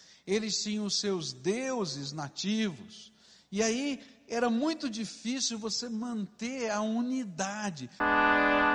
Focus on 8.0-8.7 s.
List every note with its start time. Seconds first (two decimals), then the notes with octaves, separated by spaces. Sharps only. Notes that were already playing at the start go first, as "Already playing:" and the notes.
Already playing: G#3 B3 D4